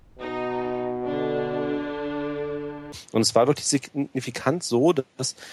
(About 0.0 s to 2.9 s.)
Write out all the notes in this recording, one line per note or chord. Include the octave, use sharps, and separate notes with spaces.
B2 D#4
D3 D4